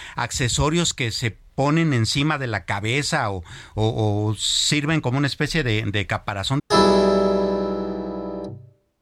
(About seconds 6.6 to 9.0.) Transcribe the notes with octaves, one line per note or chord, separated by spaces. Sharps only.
B1 G3 E4 G#4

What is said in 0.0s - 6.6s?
accesorios que se ponen encima de la cabeza o, sirven como una especie de, caparazón